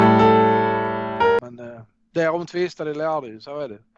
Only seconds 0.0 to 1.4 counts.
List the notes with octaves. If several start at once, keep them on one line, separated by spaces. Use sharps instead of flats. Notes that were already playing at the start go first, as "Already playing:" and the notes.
Already playing: A2 G3 A4
A4
A#4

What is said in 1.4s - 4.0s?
Men eh, därom tvistade lärde ju, så är det.